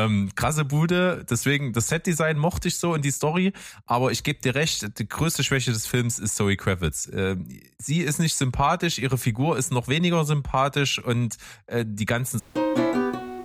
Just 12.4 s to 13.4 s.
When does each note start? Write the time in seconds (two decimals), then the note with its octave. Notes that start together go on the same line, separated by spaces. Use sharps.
12.55 D#4 C5
12.75 C#4 D4 E4 C5
12.93 B3 G4
13.13 F#4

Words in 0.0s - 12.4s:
Ähm, krasse Bude. Deswegen, das Setdesign mochte ich so und die Story. Aber ich gebe dir recht, die größte Schwäche des Films ist Zoe Kravitz. Ähm, sie ist nicht sympathisch, ihre Figur ist noch weniger sympathisch und äh, die ganzen